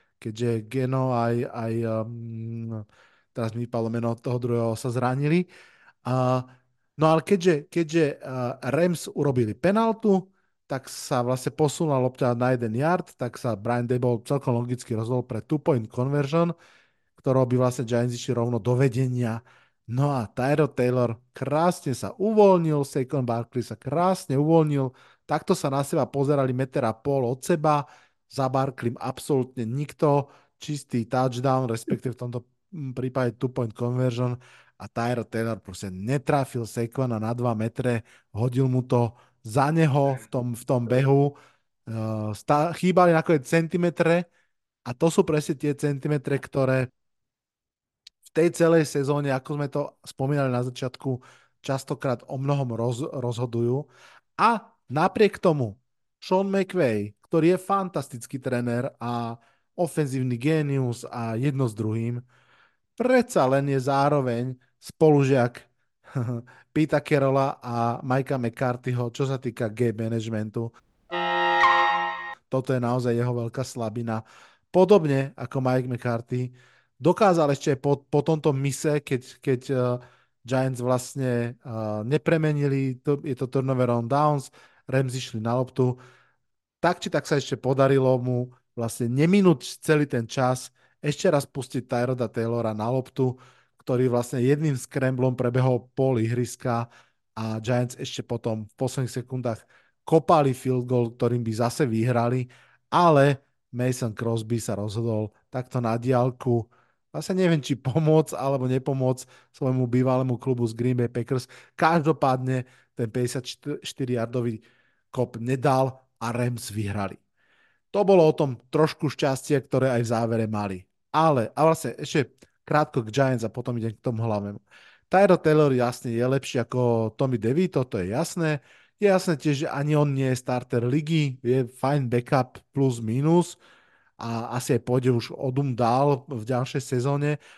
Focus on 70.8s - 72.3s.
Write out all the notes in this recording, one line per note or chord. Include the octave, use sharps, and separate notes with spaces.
F3 E5 G#5 A#5
C6 A#6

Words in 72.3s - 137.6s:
Toto je naozaj jeho veľká slabina. Podobne ako Mike McCarthy, dokázal ešte po, po tomto mise, keď, keď uh, Giants vlastne uh, nepremenili, to, je to turnover on downs, Rams išli na loptu, tak či tak sa ešte podarilo mu vlastne neminúť celý ten čas, ešte raz pustiť Tyroda Taylora na loptu, ktorý vlastne jedným scramblom prebehol pol ihriska a Giants ešte potom v posledných sekundách kopali field goal, ktorým by zase vyhrali, ale Mason Crosby sa rozhodol takto na diálku Vlastne neviem, či pomôcť alebo nepomôcť svojmu bývalému klubu z Green Bay Packers. Každopádne ten 54-yardový kop nedal a Rams vyhrali. To bolo o tom trošku šťastie, ktoré aj v závere mali. Ale, a vlastne ešte krátko k Giants a potom idem k tomu hlavnému. Tyro Taylor jasne je lepší ako Tommy DeVito, to je jasné. Je jasné tiež, že ani on nie je starter ligy, je fajn backup plus minus a asi aj pôjde už odum dál v ďalšej sezóne,